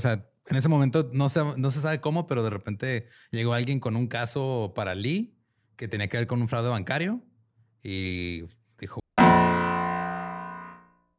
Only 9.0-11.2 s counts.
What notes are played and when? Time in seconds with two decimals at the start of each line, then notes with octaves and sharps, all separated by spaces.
9.18 A#1 F2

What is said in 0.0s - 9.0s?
sea, en ese momento no se, no se sabe cómo, pero de repente llegó alguien con un caso para Lee que tenía que ver con un fraude bancario y dijo,